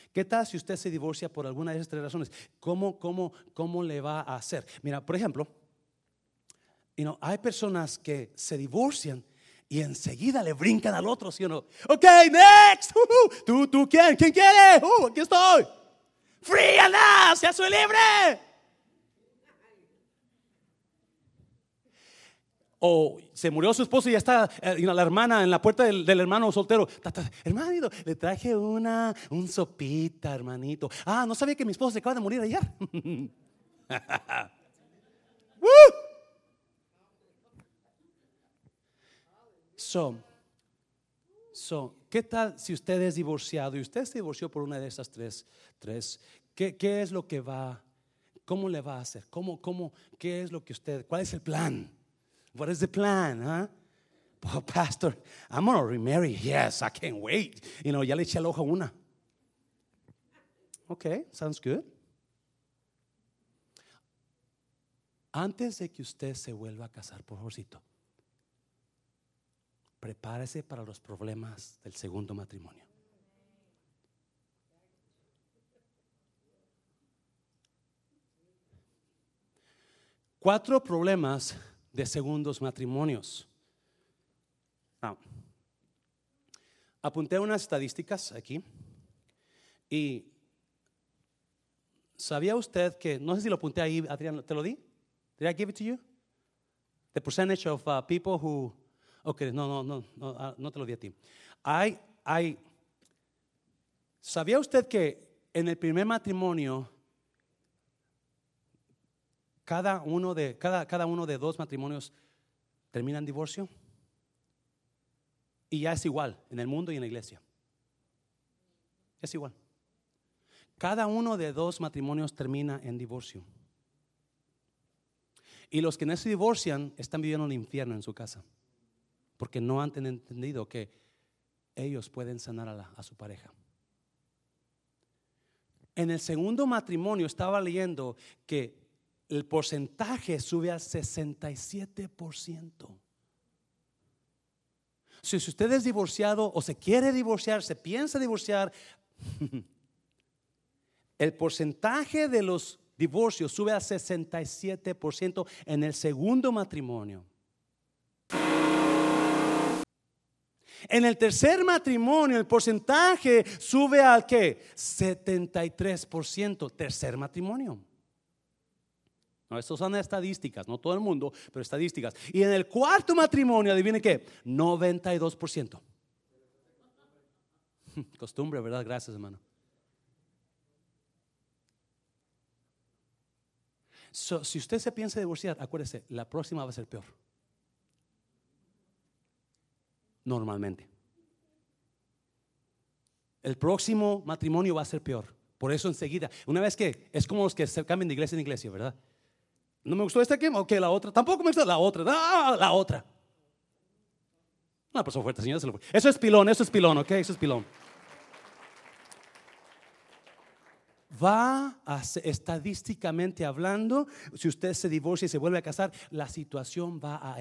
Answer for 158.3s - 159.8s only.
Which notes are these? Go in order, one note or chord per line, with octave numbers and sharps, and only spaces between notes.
F#2 D#3